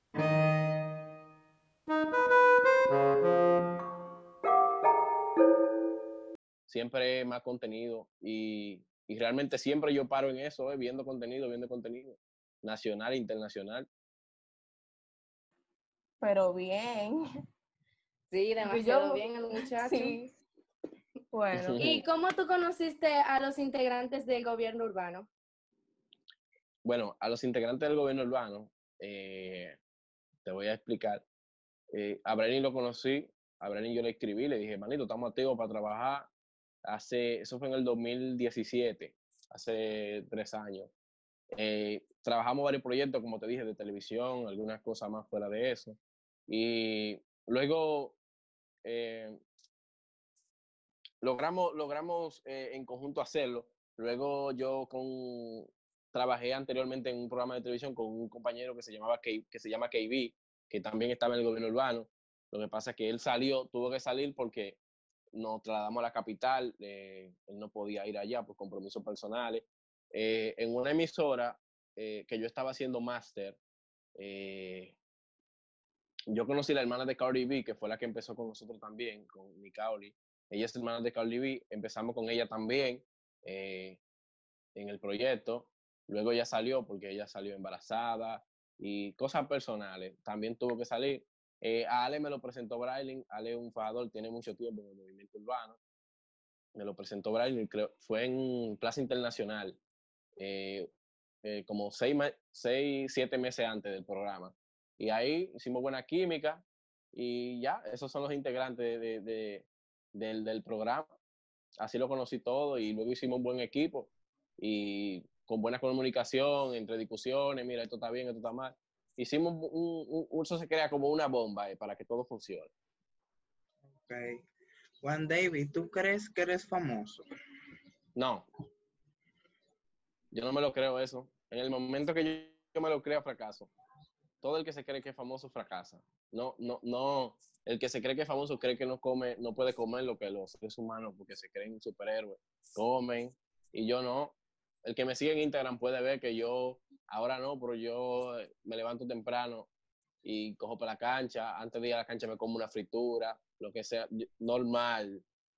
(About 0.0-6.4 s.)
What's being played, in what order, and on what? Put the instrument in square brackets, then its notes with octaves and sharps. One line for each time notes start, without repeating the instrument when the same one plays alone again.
[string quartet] D#3 D#5
[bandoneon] D#4
B4
B4
C5
C#3
F3
[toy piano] C#6
G4 A#4 F5 F#5 D6
G#4 A4 D#5 G5 A#5
E4 A4 C5 C#5